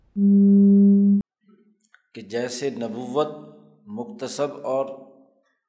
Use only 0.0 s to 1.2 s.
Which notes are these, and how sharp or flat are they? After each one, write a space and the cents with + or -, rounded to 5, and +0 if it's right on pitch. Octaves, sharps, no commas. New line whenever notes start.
G3 +30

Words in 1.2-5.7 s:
کہ جیسے نبوت مختصب اور